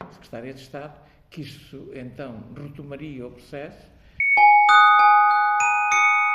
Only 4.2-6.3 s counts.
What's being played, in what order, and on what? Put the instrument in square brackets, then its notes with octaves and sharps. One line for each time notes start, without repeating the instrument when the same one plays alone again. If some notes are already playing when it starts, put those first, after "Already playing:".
Already playing: [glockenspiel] C#7
G#5
D#6 F#6
G#5
D#6 F#6
A#5 D#7
D#6 F#6 C#7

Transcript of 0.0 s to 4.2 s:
Secretária de Estado, que isso então retomaria o processo